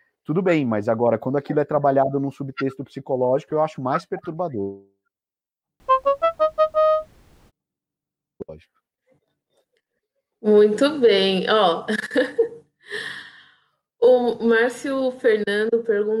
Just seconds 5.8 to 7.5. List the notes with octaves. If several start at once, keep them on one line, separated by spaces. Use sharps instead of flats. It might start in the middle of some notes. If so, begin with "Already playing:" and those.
C5
C#5
E5
D#5
D#5
D#5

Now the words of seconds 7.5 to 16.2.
Lógico. Muito bem, ó. O Márcio Fernando